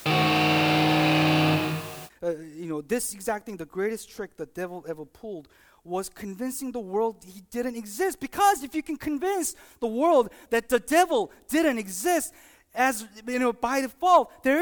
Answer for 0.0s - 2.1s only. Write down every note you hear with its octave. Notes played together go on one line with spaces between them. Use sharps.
D#3 F#4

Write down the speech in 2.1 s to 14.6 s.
uh, you know, this exact thing, the greatest trick the devil ever pulled was convincing the world he didn't exist. Because if you can convince the world that the devil didn't exist, as, you know, by default, there